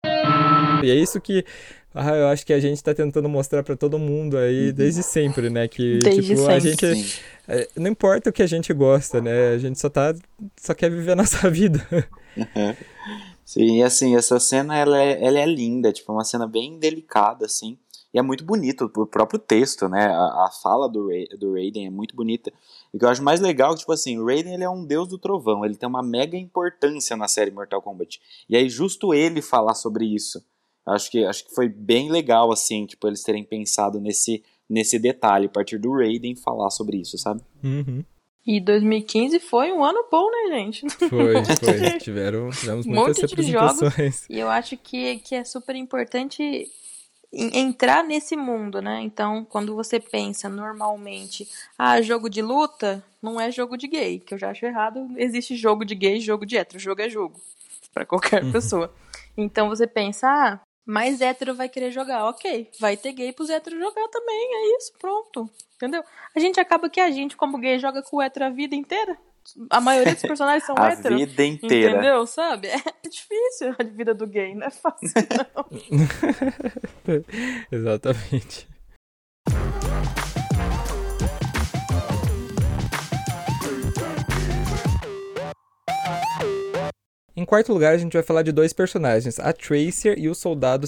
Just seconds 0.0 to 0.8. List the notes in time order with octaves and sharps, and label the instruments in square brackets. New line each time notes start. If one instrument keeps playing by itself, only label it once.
[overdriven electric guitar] D#4 [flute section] F5
[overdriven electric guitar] D3 D#3 [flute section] A4 E6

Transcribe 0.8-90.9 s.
E é isso que ah, eu acho que a gente tá tentando mostrar para todo mundo aí uhum. desde sempre, né? Que, desde tipo, sempre, a gente. É, não importa o que a gente gosta, né? A gente só tá. só quer viver a nossa vida. Sim, e assim, essa cena ela é, ela é linda, tipo, é uma cena bem delicada, assim. E é muito bonito, o próprio texto, né? A, a fala do, Ra do Raiden é muito bonita. E o que eu acho mais legal, tipo assim, o Raiden ele é um deus do trovão, ele tem uma mega importância na série Mortal Kombat. E aí justo ele falar sobre isso. Acho que, acho que foi bem legal, assim, tipo, eles terem pensado nesse, nesse detalhe, a partir do Raiden falar sobre isso, sabe? Uhum. E 2015 foi um ano bom, né, gente? Foi, foi. Tiveram, tivemos muitas Monte representações. De jogos, e eu acho que, que é super importante entrar nesse mundo, né? Então, quando você pensa normalmente, ah, jogo de luta não é jogo de gay, que eu já acho errado. Existe jogo de gay, jogo de hétero, jogo é jogo para qualquer uhum. pessoa. Então você pensa, ah, mais hétero vai querer jogar, ok? Vai ter gay pros héteros jogar também, é isso, pronto, entendeu? A gente acaba que a gente, como gay, joga com o hétero a vida inteira. A maioria dos personagens são a héteros. A vida inteira. Entendeu? Sabe? É difícil a vida do gay, não é fácil, não. Exatamente. Em quarto lugar, a gente vai falar de dois personagens, a Tracer e o Soldado